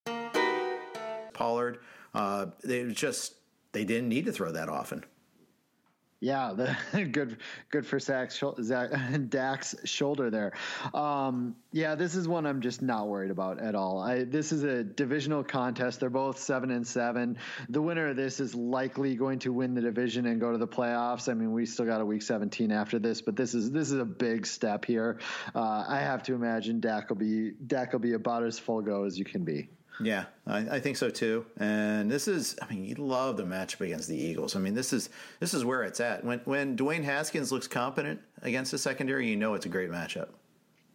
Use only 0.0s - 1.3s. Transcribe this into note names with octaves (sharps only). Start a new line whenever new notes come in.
A#3
D#4 F#4 G4 A#4 B4
A3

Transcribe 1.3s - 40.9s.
Pollard. Uh, they just they didn't need to throw that often. Yeah, the, good good for Zach's, Zach, Dak's shoulder there. Um, yeah, this is one I'm just not worried about at all. I, this is a divisional contest. They're both seven and seven. The winner of this is likely going to win the division and go to the playoffs. I mean, we still got a week 17 after this, but this is this is a big step here. Uh, I have to imagine Dak will be Dak will be about as full go as you can be. Yeah, I, I, think so too. And this is, I mean, you love the matchup against the Eagles. I mean, this is this is where it's at. When when Dwayne Haskins looks competent against the secondary, you know it's a great matchup.